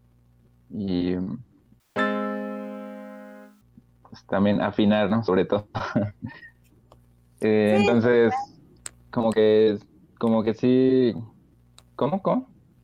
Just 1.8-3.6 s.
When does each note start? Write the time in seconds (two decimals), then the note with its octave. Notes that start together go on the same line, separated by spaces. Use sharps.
1.96 G#3 C4 E6 A6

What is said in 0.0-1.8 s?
y